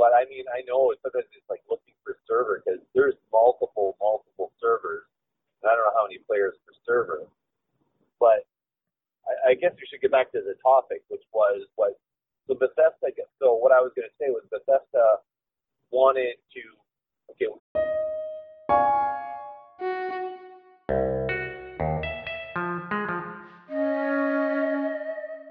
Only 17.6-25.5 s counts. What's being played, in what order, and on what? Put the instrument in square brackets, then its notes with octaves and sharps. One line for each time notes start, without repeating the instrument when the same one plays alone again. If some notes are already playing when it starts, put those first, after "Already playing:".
[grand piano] D#5
D5 F5 G#5 C#6
[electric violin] F#4
[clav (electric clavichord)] C2
F#4
D#2
E5
E5
F3
G#3
F3
[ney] C#4 [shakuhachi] D#5